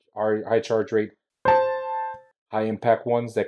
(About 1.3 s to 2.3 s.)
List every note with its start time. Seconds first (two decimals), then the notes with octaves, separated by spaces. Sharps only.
1.45 C5 A5